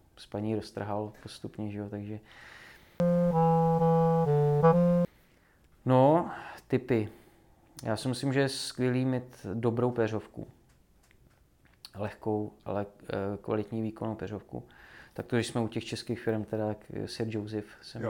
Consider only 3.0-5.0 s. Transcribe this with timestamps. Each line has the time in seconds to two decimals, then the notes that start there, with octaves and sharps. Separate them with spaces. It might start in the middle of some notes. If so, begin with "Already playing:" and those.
Already playing: F3
3.32 E3
3.79 E3
4.26 D3
4.62 E3
4.72 F3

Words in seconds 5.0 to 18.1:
No, typy. Já si myslím, že je skvělý mít dobrou peřovku. Lehkou, ale eh, kvalitní výkonnou peřovku. Tak to, když jsme u těch českých firm, teda jak Sir Joseph jsem jo.